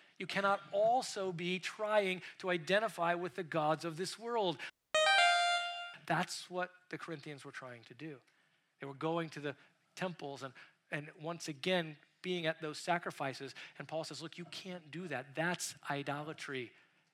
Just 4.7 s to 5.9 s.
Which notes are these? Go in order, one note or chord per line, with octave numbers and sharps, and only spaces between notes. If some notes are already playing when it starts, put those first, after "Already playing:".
D#5
G5
F5